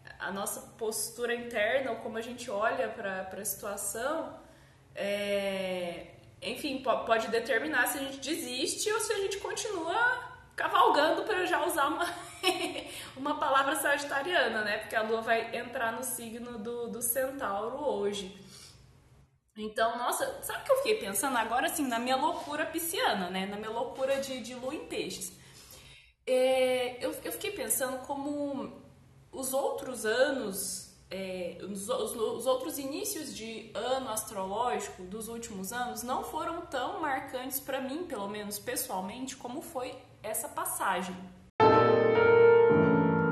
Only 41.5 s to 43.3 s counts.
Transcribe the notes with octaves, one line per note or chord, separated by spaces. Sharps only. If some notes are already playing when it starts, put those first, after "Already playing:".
A#2 G3 C4 D#4 A4
A#4
G2 E3 A3 C#4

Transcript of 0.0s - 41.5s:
A nossa postura interna, ou como a gente olha para a situação, é, enfim, pode determinar se a gente desiste ou se a gente continua cavalgando para já usar uma, uma palavra sagitariana, né? Porque a lua vai entrar no signo do, do centauro hoje. Então, nossa, sabe o que eu fiquei pensando agora, assim, na minha loucura pisciana, né? Na minha loucura de, de lua em peixes. É, eu, eu fiquei pensando como os outros anos, é, os, os, os, outros inícios de ano astrológico dos últimos anos não foram tão marcantes para mim, pelo menos pessoalmente, como foi essa passagem.